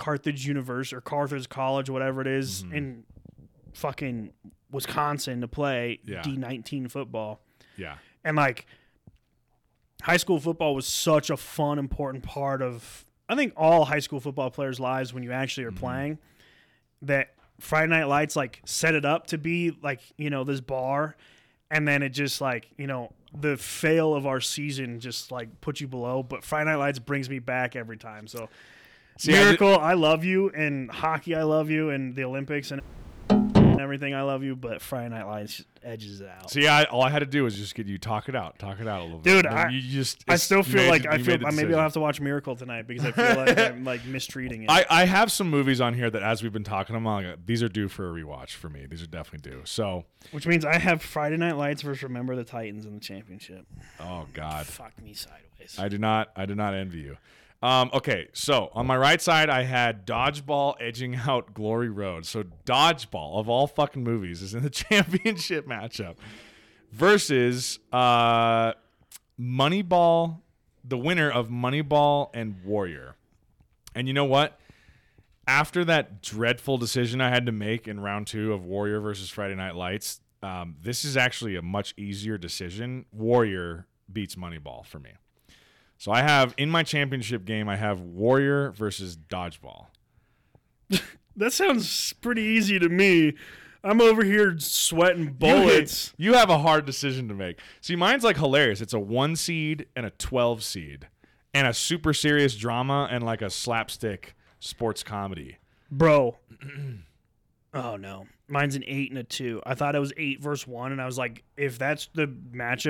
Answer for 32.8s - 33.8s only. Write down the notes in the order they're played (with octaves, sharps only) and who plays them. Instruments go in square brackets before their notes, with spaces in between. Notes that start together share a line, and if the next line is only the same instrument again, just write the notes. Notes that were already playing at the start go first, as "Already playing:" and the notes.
[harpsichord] B1 G#3
[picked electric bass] F1 A#1 D3 [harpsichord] A#2 G3 G#3